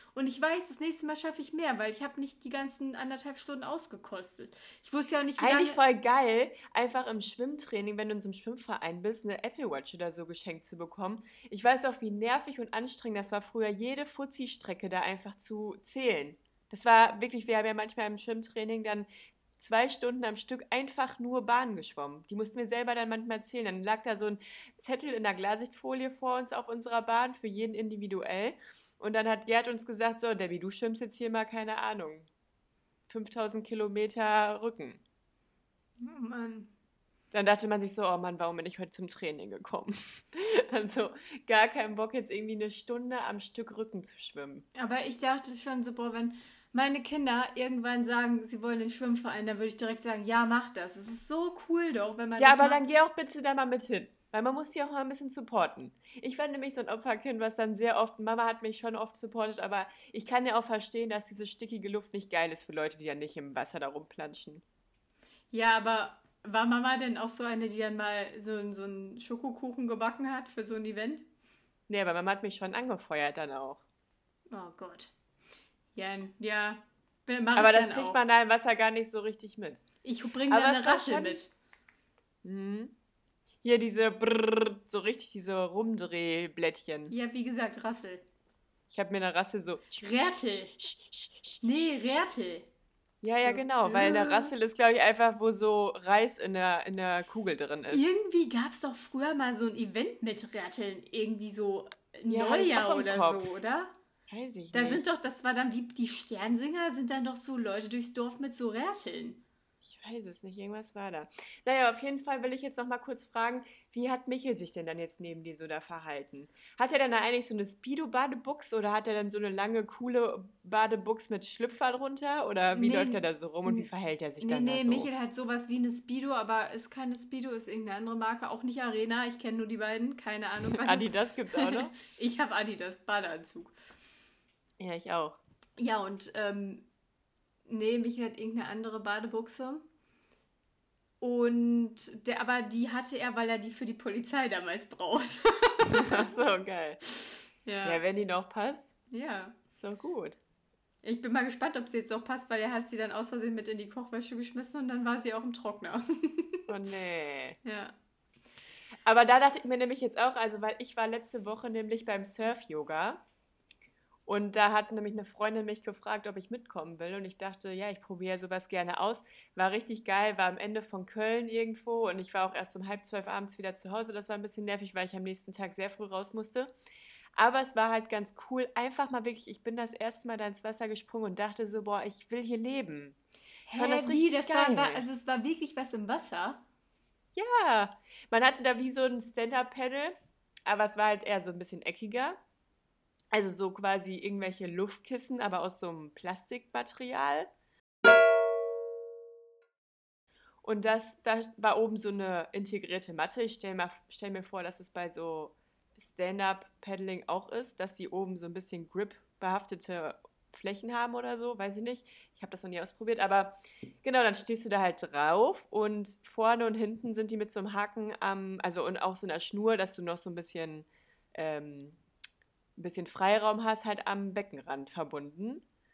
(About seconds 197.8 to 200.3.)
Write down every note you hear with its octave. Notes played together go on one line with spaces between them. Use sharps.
A#4 C#5 E5